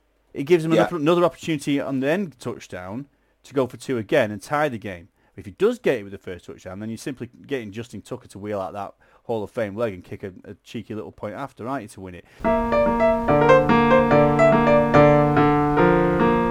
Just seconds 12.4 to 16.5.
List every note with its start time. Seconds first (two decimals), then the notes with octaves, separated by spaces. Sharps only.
12.44 A#3 E5
12.72 D5
12.86 A#3
13.00 E5
13.28 D3 D5
13.41 A#4
13.49 C5
13.69 A#3
13.91 C5
14.11 D3 D5
14.39 E5
14.52 A#3
14.67 D5
14.94 D3 D5
15.37 D3
15.77 F3 A#4
16.20 A#3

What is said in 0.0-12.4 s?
it gives him Yeah. another, another opportunity on the end touchdown to go for two again and tie the game. If he does get it with the first touchdown, then you're simply getting Justin Tucker to wheel out that Hall of Fame leg and kick a, a cheeky little point after, aren't you, to win it?